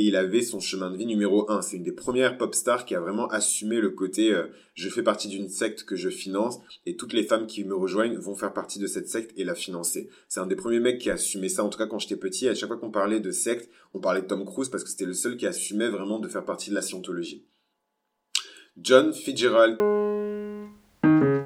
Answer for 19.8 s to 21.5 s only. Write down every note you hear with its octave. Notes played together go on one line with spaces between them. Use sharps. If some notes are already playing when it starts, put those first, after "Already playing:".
Already playing: G#3
D#3
C#3